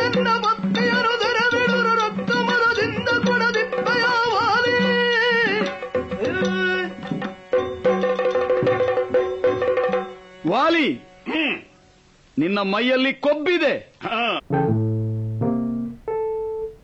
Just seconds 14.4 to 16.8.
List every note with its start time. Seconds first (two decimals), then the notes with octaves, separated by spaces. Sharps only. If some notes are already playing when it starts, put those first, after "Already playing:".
14.50 C#3 E3 A4 G5
14.68 A2
15.41 C3 A#3
16.08 A4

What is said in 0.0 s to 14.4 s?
ವಾಲಿ ನಿನ್ನ ಮೈಯಲ್ಲಿ ಕೊಬ್ಬಿದೆ.